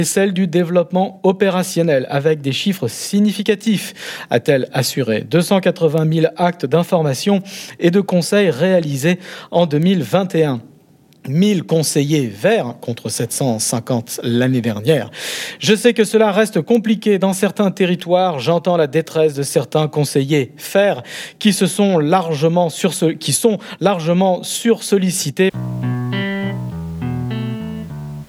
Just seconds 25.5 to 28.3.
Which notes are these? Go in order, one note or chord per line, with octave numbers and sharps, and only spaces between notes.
B1
B2
G3
B1
E2
B2
A3
E2
D2